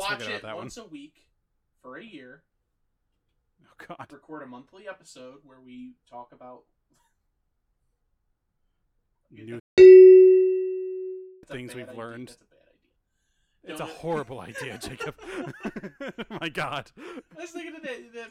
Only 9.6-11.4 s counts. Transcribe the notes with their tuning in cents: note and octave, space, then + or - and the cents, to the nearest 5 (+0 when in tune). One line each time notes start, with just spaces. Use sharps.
F#4 +15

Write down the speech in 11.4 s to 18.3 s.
things we've idea. learned. That's a bad idea. It's No, a that- horrible idea, Jacob. My God. I was thinking of that, that